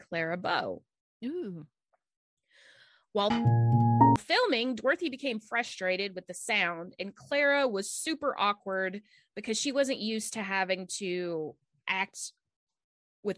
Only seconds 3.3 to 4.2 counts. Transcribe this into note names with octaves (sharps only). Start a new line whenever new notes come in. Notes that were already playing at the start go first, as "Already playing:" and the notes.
Already playing: A#3 G#5
A#2
A#2
C#4 A#5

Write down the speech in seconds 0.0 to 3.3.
Clara Bow. Ooh. While